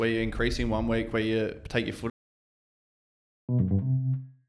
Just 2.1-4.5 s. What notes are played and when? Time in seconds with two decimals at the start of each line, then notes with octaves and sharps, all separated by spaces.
3.49 B2
3.60 F#2
3.71 G2
3.82 C3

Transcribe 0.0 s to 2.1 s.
where you're increasing, one week where you take your foot